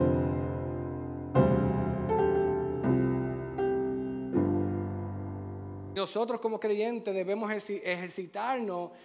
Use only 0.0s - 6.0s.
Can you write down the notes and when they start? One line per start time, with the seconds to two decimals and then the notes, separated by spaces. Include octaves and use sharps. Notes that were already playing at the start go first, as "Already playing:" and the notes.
Already playing: F1 F2 D3 F3 C5
1.35 E1 D2 C3 G3 C5
2.09 A4
2.18 G4
2.35 G4
2.84 C2 C3 F3
3.58 G4
4.33 G1 G2 D3 F3